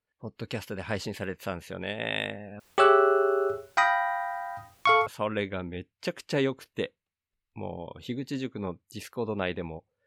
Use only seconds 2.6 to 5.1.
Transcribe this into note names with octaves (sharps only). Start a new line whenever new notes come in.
G4 G#4 C#5 E5 E6 F#6
F5 G5 B5 D#6 A#6
A4 F5 C#6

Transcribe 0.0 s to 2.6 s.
ポッドキャストで配信されてたんですよね。